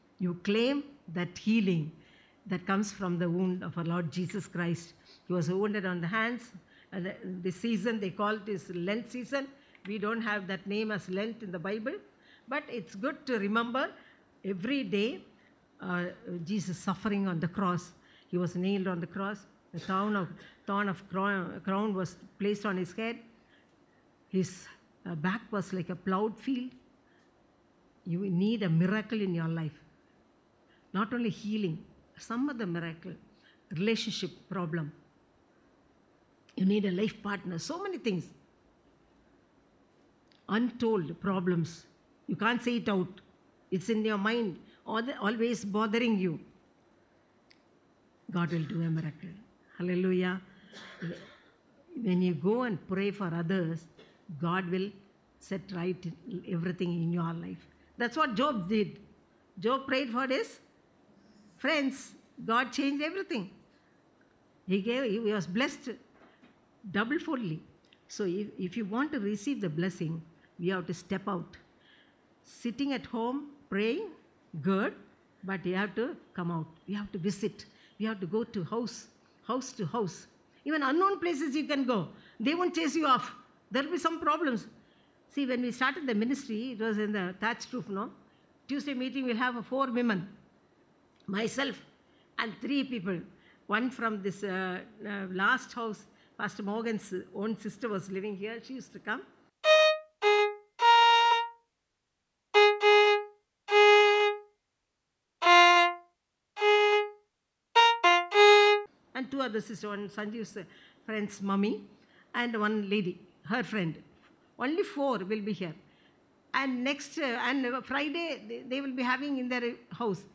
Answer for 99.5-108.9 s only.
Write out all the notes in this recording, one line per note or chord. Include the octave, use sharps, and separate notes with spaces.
D#5
G#4
A#4
G#4
G#4
G#4
F4
G#4
A#4
F4
G#4